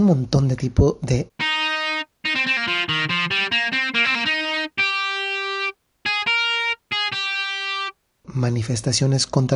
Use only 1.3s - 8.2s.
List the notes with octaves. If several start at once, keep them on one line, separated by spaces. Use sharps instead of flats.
D#4
D#4
C4
C4
A#3
F3
D#3
F3
G3
A#3
C4
A#3
C4
A#3
D#4
G4
G#4
A#4
G#4
G4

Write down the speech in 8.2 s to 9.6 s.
manifestaciones contra